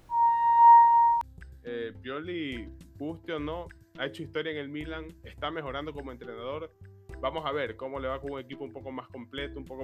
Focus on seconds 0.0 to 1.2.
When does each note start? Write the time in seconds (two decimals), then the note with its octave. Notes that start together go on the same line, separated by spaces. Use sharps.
0.11 A#5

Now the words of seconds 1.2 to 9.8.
eh, Pioli, guste o no, ha hecho historia en el Milan, está mejorando como entrenador. Vamos a ver cómo le va con un equipo un poco más completo, un poco